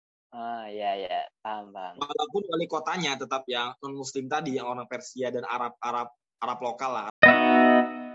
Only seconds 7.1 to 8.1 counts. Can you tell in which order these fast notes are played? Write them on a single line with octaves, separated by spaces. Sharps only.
D#5 B3 E5 F#4 D#4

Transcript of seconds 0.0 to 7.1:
Ah, iya, iya. Paham, paham. Walaupun wali kotanya tetap yang non-muslim tadi, yang orang Persia dan Arab Arab lokal lah,